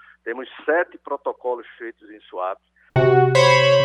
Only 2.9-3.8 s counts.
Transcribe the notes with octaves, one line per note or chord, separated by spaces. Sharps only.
C3 F#4
C5 C#5 B5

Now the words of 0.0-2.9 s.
temos sete protocolos feitos em SUAP.